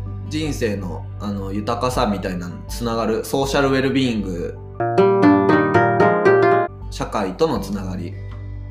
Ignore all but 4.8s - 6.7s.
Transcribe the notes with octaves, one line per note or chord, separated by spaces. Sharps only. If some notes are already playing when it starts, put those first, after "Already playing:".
Already playing: A#2
G3
G2 D4
D#3 G3 D#4
A#2 A#4
F3 G#3 A#4
A#2 G4
F4
G#3